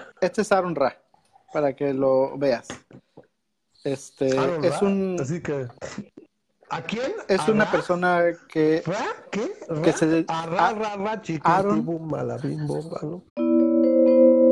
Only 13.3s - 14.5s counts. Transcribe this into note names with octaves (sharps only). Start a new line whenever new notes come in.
B3 E4 D5
C#5
C5
B3 E4 C5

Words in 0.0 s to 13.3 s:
este es Aaron Ra, para que lo veas. Este es un así que ¿A quién? Es una persona que ¿Ra? ¿Qué? que se a Ra, Ra, Ra, Aaron,